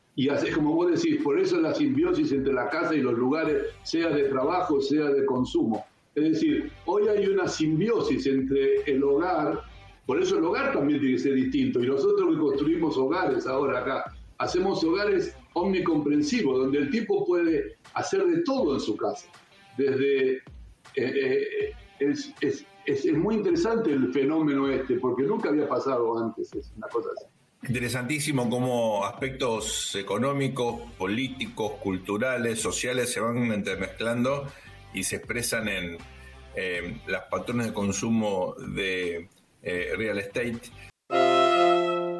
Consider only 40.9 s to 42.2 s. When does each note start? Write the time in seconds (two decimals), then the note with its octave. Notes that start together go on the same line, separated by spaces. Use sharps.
41.12 C3 F4 D#5 E5
41.56 F3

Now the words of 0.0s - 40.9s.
y hacer, como vos decís, por eso la simbiosis entre la casa y los lugares, sea de trabajo, sea de consumo. Es decir, hoy hay una simbiosis entre el hogar, por eso el hogar también tiene que ser distinto, y nosotros que construimos hogares ahora acá, hacemos hogares omnicomprensivos, donde el tipo puede hacer de todo en su casa. Desde eh, eh, es, es, es, muy interesante el fenómeno este, porque nunca había pasado antes, es una cosa así. Interesantísimo cómo aspectos económicos, políticos, culturales, sociales se van entremezclando y se expresan en eh, las patrones de consumo de eh, real estate.